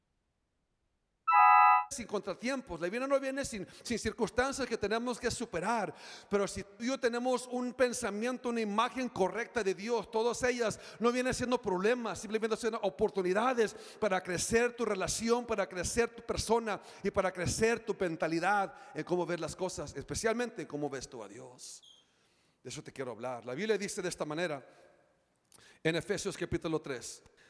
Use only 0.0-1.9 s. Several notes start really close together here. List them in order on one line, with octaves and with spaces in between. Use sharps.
E6 B5 G#5 D#6 F#5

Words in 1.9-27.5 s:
sin contratiempos, la vida no viene sin, sin circunstancias que tenemos que superar. Pero si tú y yo tenemos un pensamiento, una imagen correcta de Dios, todas ellas no vienen siendo problemas, simplemente son oportunidades para crecer tu relación, para crecer tu persona y para crecer tu mentalidad en cómo ver las cosas, especialmente en cómo ves tú a Dios. De eso te quiero hablar. La Biblia dice de esta manera, en Efesios capítulo 3.